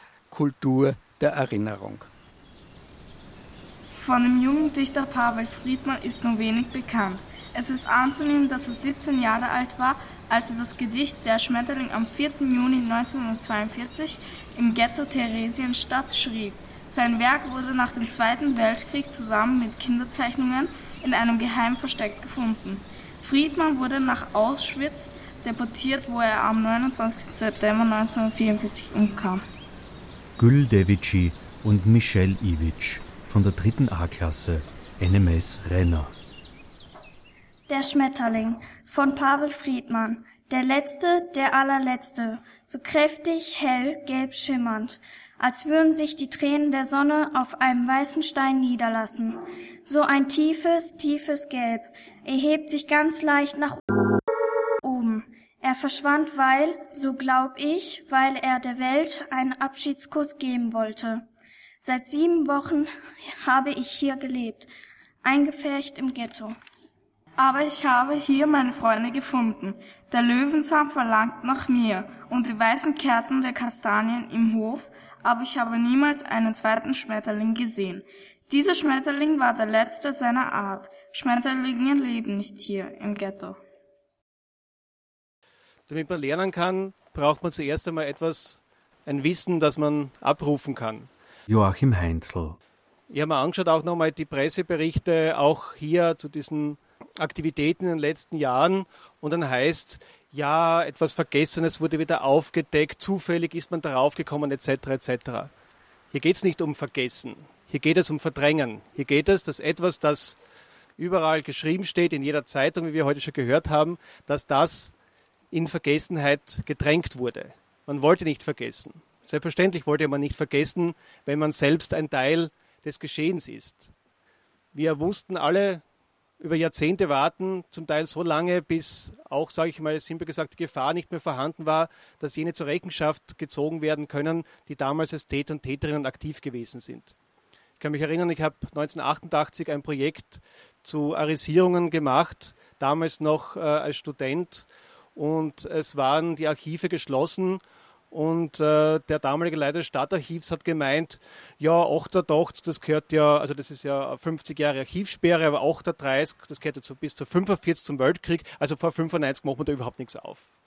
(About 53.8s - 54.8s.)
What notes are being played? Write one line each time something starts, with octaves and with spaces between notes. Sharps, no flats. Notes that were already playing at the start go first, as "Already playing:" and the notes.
G#2 G#3 B3 F4 G4
A4 A#4 C#5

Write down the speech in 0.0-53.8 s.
Kultur der Erinnerung. Von dem jungen Dichter Pavel Friedmann ist nur wenig bekannt. Es ist anzunehmen, dass er 17 Jahre alt war, als er das Gedicht Der Schmetterling am 4. Juni 1942 im Ghetto Theresienstadt schrieb. Sein Werk wurde nach dem Zweiten Weltkrieg zusammen mit Kinderzeichnungen in einem geheimen Versteck gefunden. Friedmann wurde nach Auschwitz deportiert, wo er am 29. September 1944 umkam. Gül Devici und Michel Iwitsch von der dritten A-Klasse NMS Renner. Der Schmetterling von Pavel Friedmann. Der letzte, der allerletzte, so kräftig, hell, gelb schimmernd, als würden sich die Tränen der Sonne auf einem weißen Stein niederlassen. So ein tiefes, tiefes Gelb erhebt sich ganz leicht nach